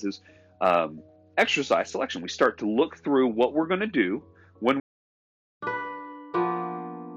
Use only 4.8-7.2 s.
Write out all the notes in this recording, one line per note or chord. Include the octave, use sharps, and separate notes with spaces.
D4 B4
F3 A#3 B3 D4